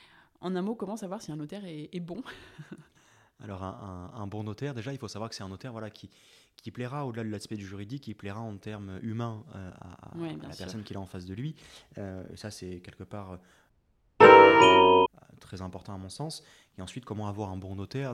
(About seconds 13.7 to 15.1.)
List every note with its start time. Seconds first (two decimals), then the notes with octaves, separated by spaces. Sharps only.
14.20 G2 C4 E4 G4 A4 A#4 A#5 F7
14.60 F#2 B5 D#7 G7